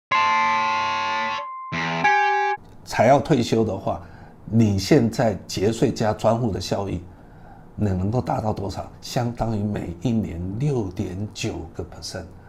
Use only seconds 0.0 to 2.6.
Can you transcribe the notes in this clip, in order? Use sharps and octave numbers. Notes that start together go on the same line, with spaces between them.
C#5 A5 C6 C7
E2
G4 G#5 G#6 C#7